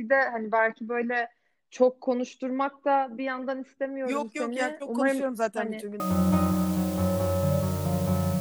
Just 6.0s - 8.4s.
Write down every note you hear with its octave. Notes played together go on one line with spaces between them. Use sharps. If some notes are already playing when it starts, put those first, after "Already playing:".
Already playing: F#3 D#4 D#5
F2
F2 D#4 D#5
F2
F#3
F#2
F#2
D3
F#2
F3
F#2